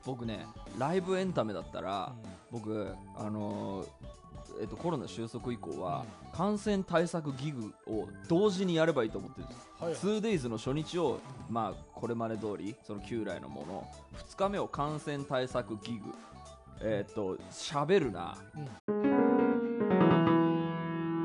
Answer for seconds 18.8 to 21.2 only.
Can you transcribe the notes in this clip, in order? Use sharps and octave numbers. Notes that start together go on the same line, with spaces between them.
G#3
C#4
B3
A#3
B3
A#3
G#3
F#3
E3
E3
E3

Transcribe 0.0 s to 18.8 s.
僕ねライブエンタメだったら、僕あのーえっと、コロナ収束以降は、感染対策ギグを同時にやればいいと思ってるんです。よ、はいはい。2days の初日を、まあ、これまで通りその旧来のもの2日目を感染対策ギグ。えっと喋るな、うん。